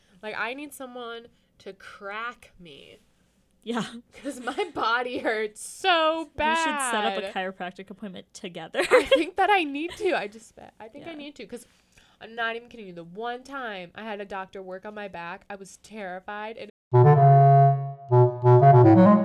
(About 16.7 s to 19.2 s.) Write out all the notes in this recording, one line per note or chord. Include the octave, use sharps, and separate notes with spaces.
B2
D3
C#3
B2
B2
C#3
B2
A2
F#3
G#3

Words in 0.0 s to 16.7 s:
Like I need someone to crack me Yeah. because my body hurts so bad. We should set up a chiropractic appointment together. I think that I need to. I just. I think I need to because I'm not even kidding you. The one time I had a doctor work on my back, I was terrified and